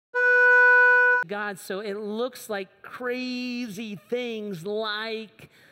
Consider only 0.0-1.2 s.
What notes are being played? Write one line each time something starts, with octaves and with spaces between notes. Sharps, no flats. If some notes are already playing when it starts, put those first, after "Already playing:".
B4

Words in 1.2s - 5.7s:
God. So it looks like crazy things like